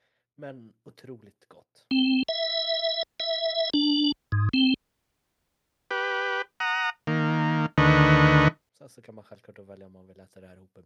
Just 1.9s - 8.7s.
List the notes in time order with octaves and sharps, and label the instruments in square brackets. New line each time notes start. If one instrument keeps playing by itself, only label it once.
[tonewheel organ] C4
E5
E5
D4
G#2
C4
[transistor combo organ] G4 B4
F#5 A#5 D#6
D#3 A#3
D2 D3 D#3 B4 D#5 C#6